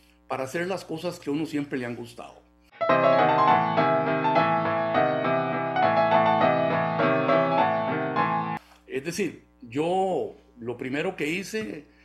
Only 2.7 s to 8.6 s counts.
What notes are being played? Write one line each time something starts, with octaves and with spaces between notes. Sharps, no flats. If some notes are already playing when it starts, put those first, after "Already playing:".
E5
C3 E3 C5 D#5
C#5 E5
G#5
C3 D#3 D#5 F#5
F#5 A5
G#5 C6
A2 E3 F#5 A5
C3 D#3 E5 G#5
C3 D#3
A5
A2 E3 E5 G#5
A2 E3
C3 D#3 D#5 F#5
C3 E3
C3 E3
F#5
A2 E3 E5 G#5
E5 G#5
A2 E3 F#5 A5
F#5 A5
C3 E3 D#5 F#5
A2 E3
C3 D#3 C#5 E5
C3 E3 C#5 E5
G#5
A2 E3 F#5 A5
C3 D#3
A2 E3 G#5 C6